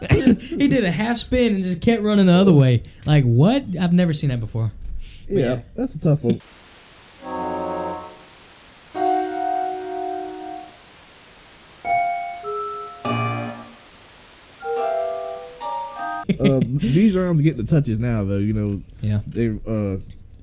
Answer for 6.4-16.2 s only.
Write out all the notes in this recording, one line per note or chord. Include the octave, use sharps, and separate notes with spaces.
F2 F#3 C4 D#4 C#5
D#4 F#4 F5 F#5
F5 G5 C#7
G#4 E6
A#1 D5 D#7
A#4 G5 F6
G4 B4 E5 F5 G5
C#5 D5 G#5 A#5 D6
D#4 F5 G5 D#6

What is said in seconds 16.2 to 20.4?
Uh, Bijan's getting the touches now, though. You know, Yeah. they uh,